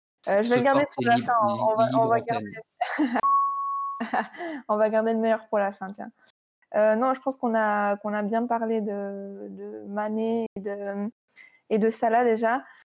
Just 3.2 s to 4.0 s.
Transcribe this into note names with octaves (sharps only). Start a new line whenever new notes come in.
C#6